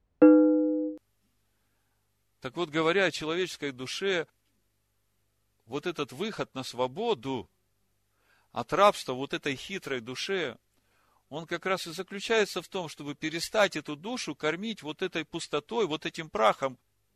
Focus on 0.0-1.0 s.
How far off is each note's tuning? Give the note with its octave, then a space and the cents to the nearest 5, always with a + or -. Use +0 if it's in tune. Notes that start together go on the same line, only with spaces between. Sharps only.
D#4 -20 B4 +15